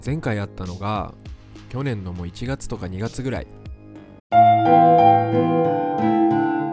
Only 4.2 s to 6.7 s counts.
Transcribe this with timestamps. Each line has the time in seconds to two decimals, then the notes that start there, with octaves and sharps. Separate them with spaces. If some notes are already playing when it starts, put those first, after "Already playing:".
4.31 A2 F5
4.65 E3 B3 F4 G5
4.98 A2 G5
5.32 E3 B3 F4
5.64 D3
5.98 A3 E4
6.31 D3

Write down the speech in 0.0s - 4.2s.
前回会ったのが、去年のもう1月とか2月ぐらい。